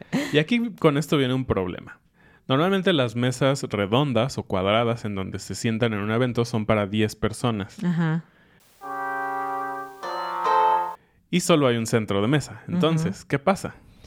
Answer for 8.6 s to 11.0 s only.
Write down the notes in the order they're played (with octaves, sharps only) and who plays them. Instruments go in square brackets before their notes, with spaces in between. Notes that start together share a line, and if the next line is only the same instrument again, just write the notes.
[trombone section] C#3 G4
[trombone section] F3 F#3 [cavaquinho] D5
[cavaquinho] A4 C5 D#5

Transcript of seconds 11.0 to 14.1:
y solo hay un centro de mesa. Entonces, ¿qué pasa?